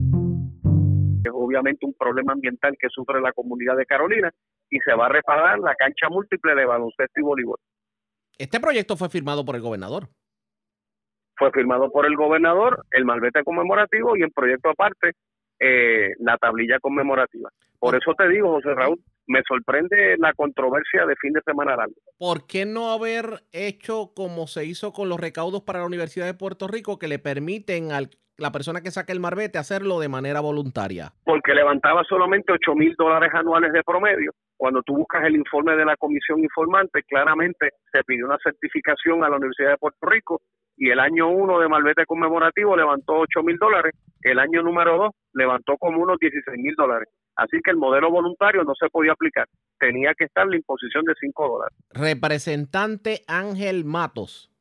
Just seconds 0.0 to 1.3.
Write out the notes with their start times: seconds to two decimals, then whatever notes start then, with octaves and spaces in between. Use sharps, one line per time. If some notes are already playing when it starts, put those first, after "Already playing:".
Already playing: F2 C3
0.13 F3
0.64 G2 D3 E3